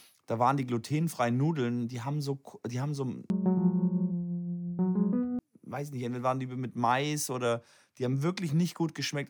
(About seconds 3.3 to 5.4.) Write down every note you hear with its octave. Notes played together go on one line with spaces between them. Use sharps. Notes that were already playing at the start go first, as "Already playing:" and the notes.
Already playing: F#3 G#3
F#3
F3
F#3
G#3
B3